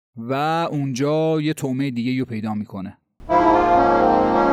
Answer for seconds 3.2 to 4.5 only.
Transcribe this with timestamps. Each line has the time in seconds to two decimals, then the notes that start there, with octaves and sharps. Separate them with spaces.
3.28 G#2 F3 A#3 E4
3.53 F4
3.76 C#4
3.99 C4
4.35 C#4